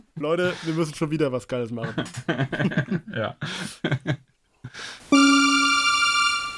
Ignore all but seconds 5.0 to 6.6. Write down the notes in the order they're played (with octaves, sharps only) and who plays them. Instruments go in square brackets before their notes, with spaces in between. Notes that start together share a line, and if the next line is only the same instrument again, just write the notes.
[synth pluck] C#4 [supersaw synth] D6 F6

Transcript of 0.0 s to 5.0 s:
Leute, wir müssen schon wieder was Geiles machen. ja.